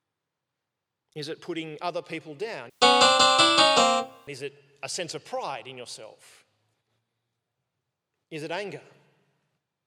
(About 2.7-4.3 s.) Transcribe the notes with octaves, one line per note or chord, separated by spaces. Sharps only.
B3 C#4
C4 D4
C4 D4
D4 E4
C#4 D#4
A#3 C4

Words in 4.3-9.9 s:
Is it a sense of pride in yourself? Is it anger?